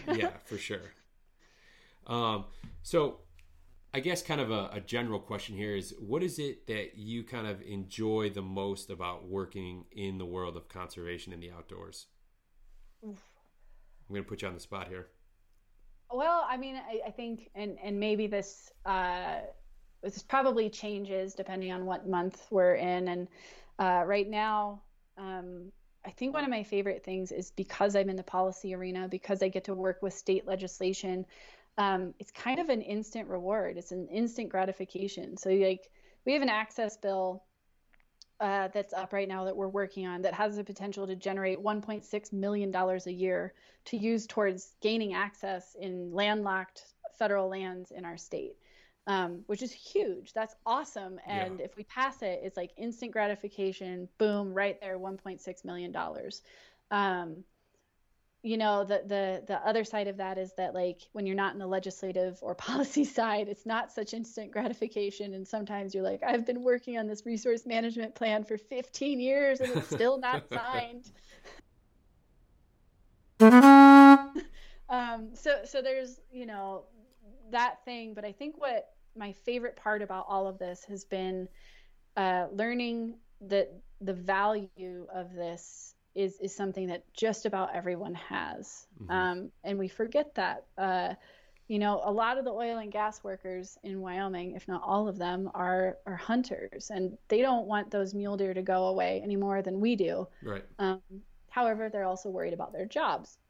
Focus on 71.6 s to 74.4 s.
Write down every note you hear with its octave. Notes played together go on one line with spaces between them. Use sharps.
A3
B3
C#4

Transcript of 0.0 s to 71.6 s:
yeah, for sure. Um so I guess kind of a, a, general question here is what is it that you kind of enjoy the most about working in the world of conservation in the outdoors? Oof. I'm going to put you on the spot here. Well, I mean, I, I think, and and maybe this uh, this probably changes depending on what month we're in. And uh, right now, um, I think one of my favorite things is because I'm in the policy arena, because I get to work with state legislation um, it's kind of an instant reward. It's an instant gratification. So like we have an access bill uh, that's up right now that we're working on that has the potential to generate 1.6 million dollars a year to use towards gaining access in landlocked federal lands in our state. Um, which is huge. That's awesome. And yeah. if we pass it, it's like instant gratification. Boom, right there, 1.6 million dollars. Um, you know the the the other side of that is that like when you're not in the legislative or policy side it's not such instant gratification. And sometimes you're like I've been working on this resource management plan for 15 years and it's still not signed.